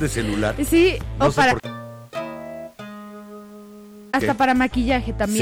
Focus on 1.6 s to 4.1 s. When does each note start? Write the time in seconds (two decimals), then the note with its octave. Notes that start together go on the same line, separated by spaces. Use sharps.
1.63 A#2 D5
2.13 D#2 E4 D#5
2.79 G#3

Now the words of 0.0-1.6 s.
de celular. Sí, No o para,